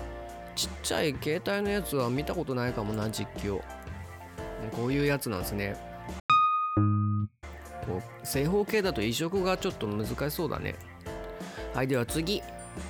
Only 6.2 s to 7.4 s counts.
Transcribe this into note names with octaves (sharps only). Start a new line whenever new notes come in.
D#6
G#2